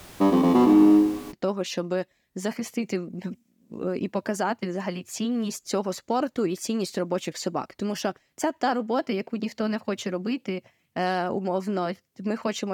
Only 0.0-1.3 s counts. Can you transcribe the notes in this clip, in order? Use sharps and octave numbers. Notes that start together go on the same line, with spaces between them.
G2
F2
F2
B2
G#2